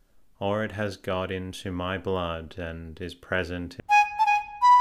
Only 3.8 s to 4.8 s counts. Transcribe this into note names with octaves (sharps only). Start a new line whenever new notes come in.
G#5
A5
G#5
B5